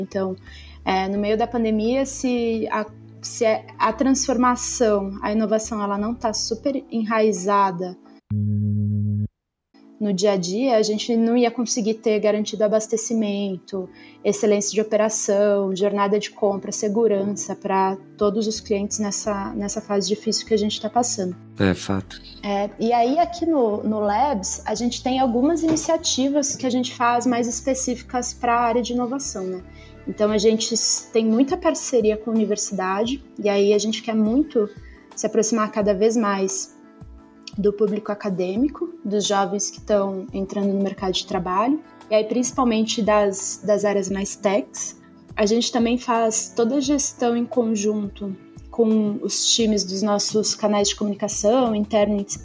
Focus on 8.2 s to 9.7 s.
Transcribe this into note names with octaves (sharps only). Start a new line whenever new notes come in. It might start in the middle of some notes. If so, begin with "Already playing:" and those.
G#2